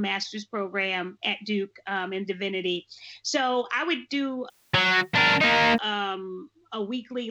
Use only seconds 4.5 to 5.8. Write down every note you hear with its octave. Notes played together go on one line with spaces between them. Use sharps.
F#3
D4 A#4
A#3 D#4